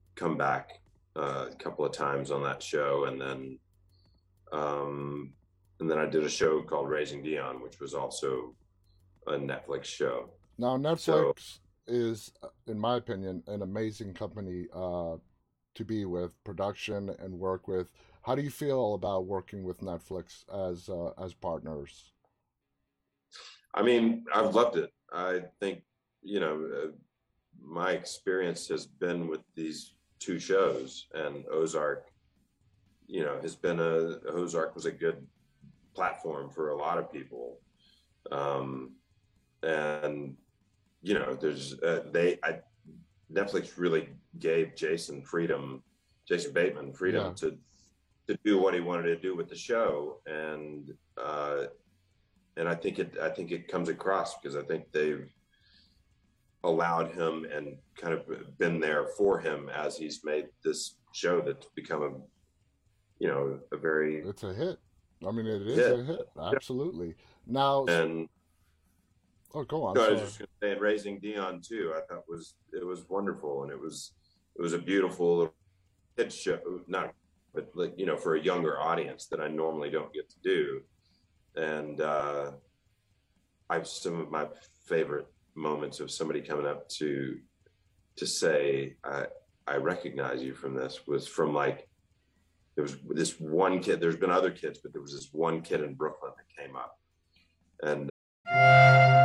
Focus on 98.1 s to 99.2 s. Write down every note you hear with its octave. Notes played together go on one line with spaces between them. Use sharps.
C3 F5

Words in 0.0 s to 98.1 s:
come back uh, a couple of times on that show, and then um, and then I did a show called Raising Dion, which was also a Netflix show. Now Netflix so, is, in my opinion, an amazing company uh, to be with, production and work with. How do you feel about working with Netflix as uh, as partners? I mean, I've loved it. I think you know uh, my experience has been with these two shows, and Ozark, you know, has been a Ozark was a good platform for a lot of people, um, and you know, there's uh, they I, Netflix really gave Jason freedom, Jason Bateman freedom yeah. to to do what he wanted to do with the show, and uh, and I think it I think it comes across because I think they've allowed him and kind of been there for him as he's made this show that's become a you know a very it's a hit i mean it is hit. a hit absolutely now and oh go on no, i was just going to say and raising dion too i thought was it was wonderful and it was it was a beautiful hit show not but like you know for a younger audience that i normally don't get to do and uh i've some of my favorite moments of somebody coming up to to say I I recognize you from this was from like there was this one kid. There's been other kids, but there was this one kid in Brooklyn that came up. And